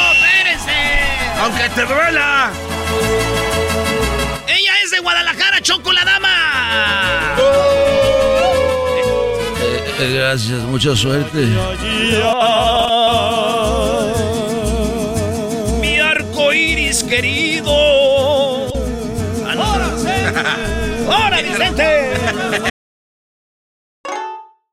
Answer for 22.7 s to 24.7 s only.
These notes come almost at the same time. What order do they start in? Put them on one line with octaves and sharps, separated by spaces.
C#5 F#4 G#4 A4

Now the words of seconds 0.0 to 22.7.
Aunque te duela. Ella es de Guadalajara, Choco la dama. Eh, gracias, mucha suerte. Mi arco iris querido. Ah, no. ¡Ahora, Vicente!